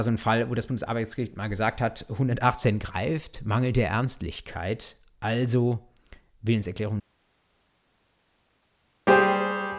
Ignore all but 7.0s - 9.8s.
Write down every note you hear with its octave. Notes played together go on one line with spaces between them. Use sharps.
G3 G4 G#4 C5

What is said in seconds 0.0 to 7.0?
so ein Fall, wo das Bundesarbeitsgericht mal gesagt hat, 118 greift, Mangel der Ernstlichkeit, also Willenserklärung